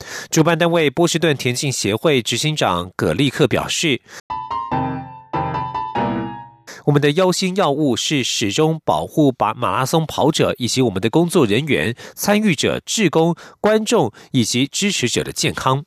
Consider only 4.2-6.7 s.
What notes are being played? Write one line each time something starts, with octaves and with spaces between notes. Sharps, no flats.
A5 B5
A#5 C6
F2 C3 D#3 A5 B5
F2 C3 D#3 A5 B5
A5 B5
A5 B5
C2 A#2 G3 B3 E4 G#5 A#5